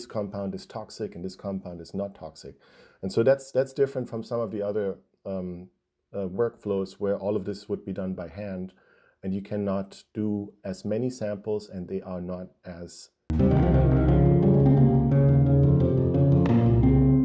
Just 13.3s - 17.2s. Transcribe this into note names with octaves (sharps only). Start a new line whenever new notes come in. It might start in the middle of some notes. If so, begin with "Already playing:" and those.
Already playing: D#2
C3 G3
D#3
C2
F3
C3 D#3
C2
D#3
C#3 F3
F2
C#3 G3
G#3
C#2
C4
C3 A#3
C#2
C#3
D#2
C#3
F2
C3
F2
C#3
F2
A#2 A#3
C2
C#3 C4